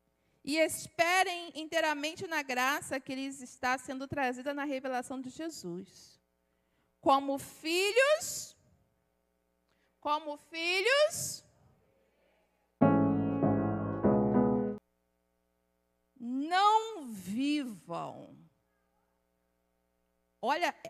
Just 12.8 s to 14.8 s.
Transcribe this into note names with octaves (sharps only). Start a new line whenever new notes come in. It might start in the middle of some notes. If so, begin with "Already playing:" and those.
A1 G#2 E3 A3 C#4
A1 G#2 E3
C#2 B2 G#3 B3
G#3 B3